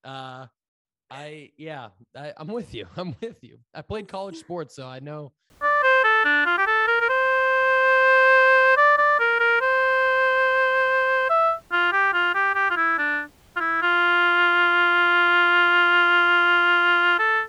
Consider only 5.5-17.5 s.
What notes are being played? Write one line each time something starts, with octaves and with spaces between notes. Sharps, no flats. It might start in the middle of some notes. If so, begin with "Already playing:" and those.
D5
C5
A4
D4
F4
G4
A4
A#4
A#4
C5
D5
D5
A#4
A#4
C5
E5
F4
G4
F4
G4
G4
F4
E4
D4
F4
E4
F4
A4